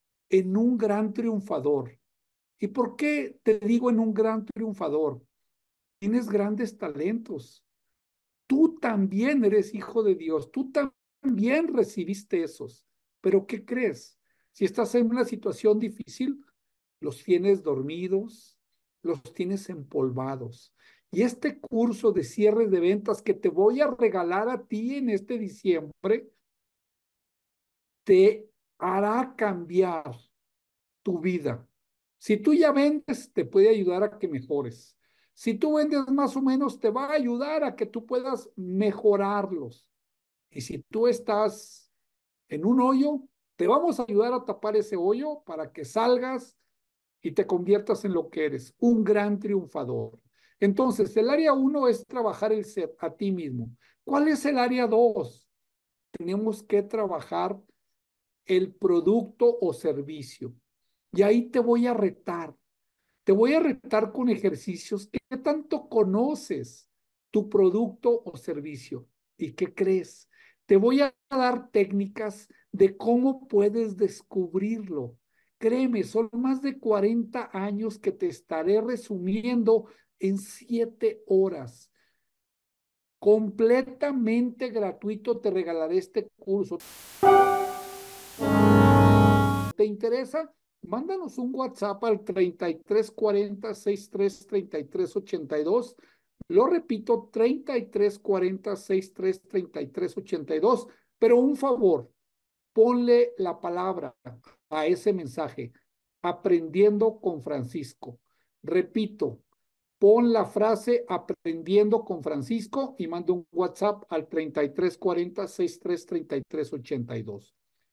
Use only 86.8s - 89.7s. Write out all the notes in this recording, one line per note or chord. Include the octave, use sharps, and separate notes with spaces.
G4 F#5 G5
B1 G#2 D#3 G#3 A3 C#4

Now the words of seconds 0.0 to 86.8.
en un gran triunfador. ¿Y por qué te digo en un gran triunfador? Tienes grandes talentos. Tú también eres hijo de Dios. Tú también recibiste esos. Pero ¿qué crees? Si estás en una situación difícil, los tienes dormidos, los tienes empolvados. Y este curso de cierre de ventas que te voy a regalar a ti en este diciembre, te hará cambiar tu vida. Si tú ya vendes, te puede ayudar a que mejores. Si tú vendes más o menos, te va a ayudar a que tú puedas mejorarlos. Y si tú estás en un hoyo, te vamos a ayudar a tapar ese hoyo para que salgas y te conviertas en lo que eres, un gran triunfador. Entonces, el área uno es trabajar el ser a ti mismo. ¿Cuál es el área dos? Tenemos que trabajar el producto o servicio. Y ahí te voy a retar. Te voy a retar con ejercicios. ¿Qué tanto conoces tu producto o servicio? ¿Y qué crees? Te voy a dar técnicas de cómo puedes descubrirlo. Créeme, son más de 40 años que te estaré resumiendo en 7 horas. Completamente gratuito te regalaré este curso.